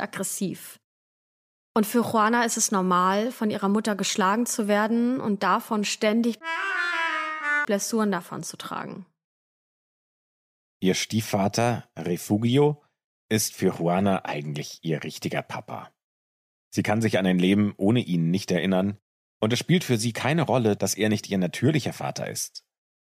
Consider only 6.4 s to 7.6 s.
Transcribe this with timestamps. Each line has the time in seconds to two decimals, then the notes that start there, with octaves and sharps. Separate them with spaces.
6.43 E4
6.60 G4
6.71 F#4
6.76 F4
6.93 E4
7.10 D#4
7.42 D4